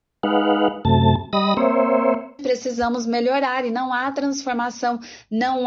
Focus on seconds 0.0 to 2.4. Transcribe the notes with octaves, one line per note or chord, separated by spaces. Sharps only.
G#3 D#4 B4 F5 F#5
F#2 C3 A3 A5
G3 D#5 B5 D#6 A#6
A#3 C4 C5 C#5 E5